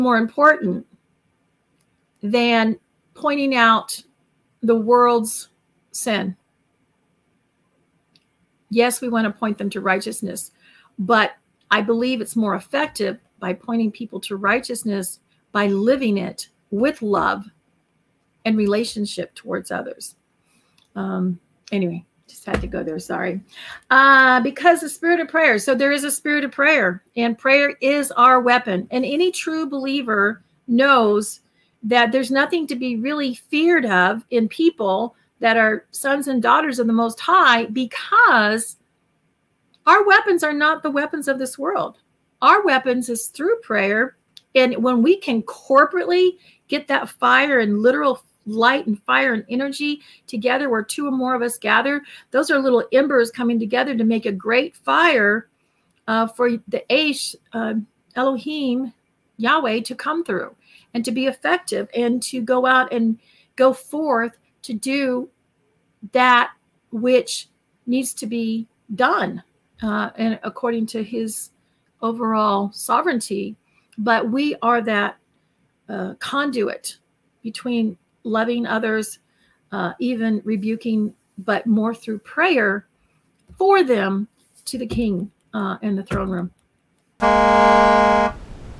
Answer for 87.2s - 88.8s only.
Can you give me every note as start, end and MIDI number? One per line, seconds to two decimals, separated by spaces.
87.21 88.26 56
87.21 88.26 58